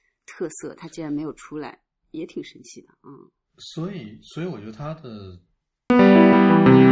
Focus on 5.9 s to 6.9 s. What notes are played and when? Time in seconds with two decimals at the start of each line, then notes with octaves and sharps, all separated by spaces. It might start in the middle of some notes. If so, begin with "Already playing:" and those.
Already playing: B3
5.99 G3
6.15 E4
6.33 G3
6.49 E3
6.66 C3